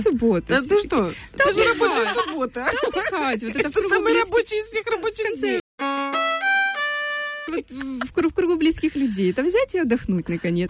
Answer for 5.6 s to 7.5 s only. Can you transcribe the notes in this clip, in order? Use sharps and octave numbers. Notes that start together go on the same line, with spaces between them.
C#4
E5
G5
D5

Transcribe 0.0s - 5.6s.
суббота. Да ты что? Это же рабочая суббота. Отдыхать. Вот это в Это кругу самый близких- рабочий из всех в рабочих конце, дней.